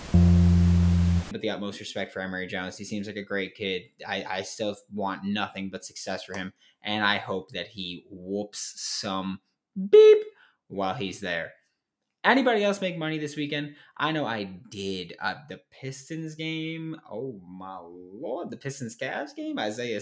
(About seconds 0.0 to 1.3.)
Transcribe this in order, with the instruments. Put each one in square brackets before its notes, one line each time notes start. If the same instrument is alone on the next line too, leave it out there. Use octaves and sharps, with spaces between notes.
[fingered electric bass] F2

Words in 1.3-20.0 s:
but the utmost respect for Emory Jones. He seems like a great kid. I, I still want nothing but success for him, and I hope that he whoops some beep while he's there. Anybody else make money this weekend? I know I did. Uh, the Pistons game. Oh my lord, the Pistons Cavs game. Isaiah